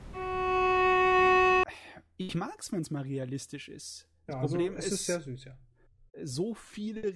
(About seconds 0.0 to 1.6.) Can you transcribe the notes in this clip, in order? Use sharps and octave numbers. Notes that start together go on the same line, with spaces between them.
F#4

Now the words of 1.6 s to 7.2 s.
ich mag's, wenn's mal realistisch ist. ja, das also Problem es ist, ist sehr süß, ja. so viele